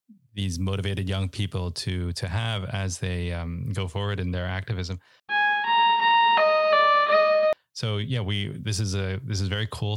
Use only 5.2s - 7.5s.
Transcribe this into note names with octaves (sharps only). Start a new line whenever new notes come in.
G#5
A#5
A#5
D#5
D5
D#5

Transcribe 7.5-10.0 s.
So yeah we this is a this is very cool.